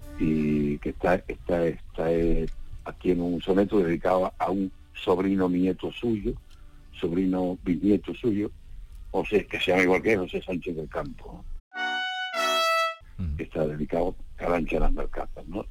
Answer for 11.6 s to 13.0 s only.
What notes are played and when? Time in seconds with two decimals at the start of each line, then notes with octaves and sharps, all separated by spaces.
11.74 A#3 D4 F#4 F#5
12.34 A#3 D4 F#4 E5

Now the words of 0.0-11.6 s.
y que está, está, está eh, aquí en un soneto dedicado a un sobrino nieto suyo, sobrino bisnieto suyo, o sea, que se llama igual que José Sánchez del Campo,